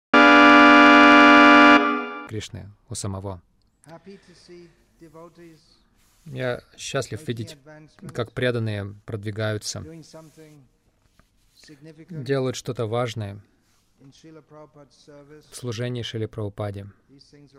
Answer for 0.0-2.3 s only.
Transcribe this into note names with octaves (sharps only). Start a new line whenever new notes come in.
B3 D4 G#4 D5 F5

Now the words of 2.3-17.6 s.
Кришны у самого. Я счастлив видеть, как преданные продвигаются, делают что-то важное в служении Шили Прабхупаде.